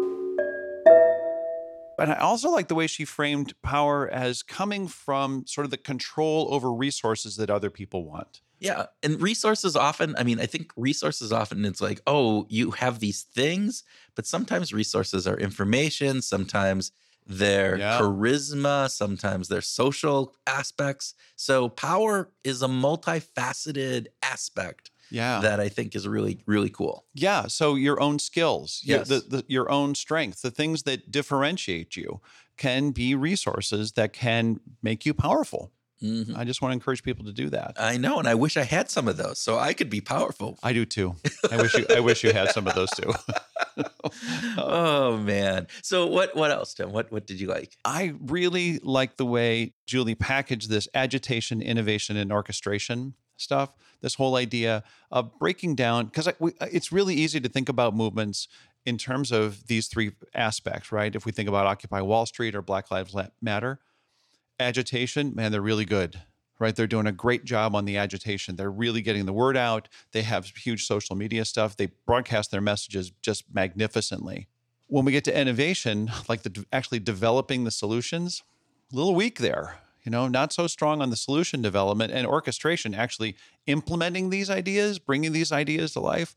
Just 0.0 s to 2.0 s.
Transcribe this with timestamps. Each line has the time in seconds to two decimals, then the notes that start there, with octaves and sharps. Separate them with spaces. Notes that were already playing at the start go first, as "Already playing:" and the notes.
Already playing: C#4 F#4 A4
0.38 D5
0.86 E4 B4 E5